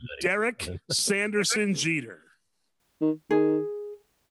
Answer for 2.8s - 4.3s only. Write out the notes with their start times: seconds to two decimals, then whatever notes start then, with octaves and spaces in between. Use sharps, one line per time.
3.01 D#3
3.31 D#3 G#4